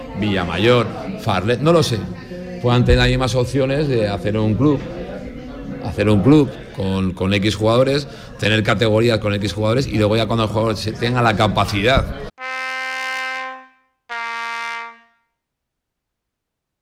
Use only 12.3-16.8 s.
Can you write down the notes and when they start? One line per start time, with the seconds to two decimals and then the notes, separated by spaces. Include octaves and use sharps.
12.40 C4
14.11 A#3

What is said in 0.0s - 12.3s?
Villamayor, Farlet, no lo sé, puedan tener ahí más opciones de hacer un club? Hacer un club con, con X jugadores, tener categorías con X jugadores y luego ya cuando el jugador tenga la capacidad